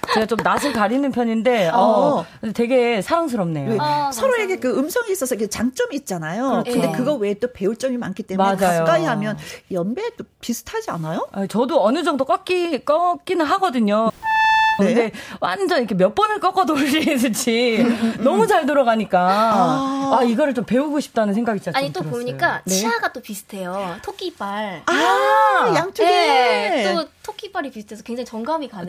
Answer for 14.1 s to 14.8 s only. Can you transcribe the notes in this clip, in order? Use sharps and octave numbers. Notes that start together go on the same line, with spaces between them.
A5